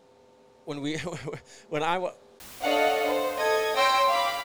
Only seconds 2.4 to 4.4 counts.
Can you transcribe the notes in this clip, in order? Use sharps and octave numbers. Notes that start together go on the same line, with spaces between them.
D4 A4 C#5 D#5 F5 F#5
C5
A4 D#5 G#6
C#5 G5 C6 E6 A#6 D7
F5 B5 D6